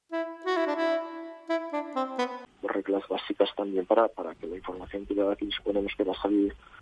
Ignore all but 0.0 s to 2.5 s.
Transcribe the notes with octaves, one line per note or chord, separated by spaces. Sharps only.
E4
F#4
E4
D4
E4
E4
D4
C4
B3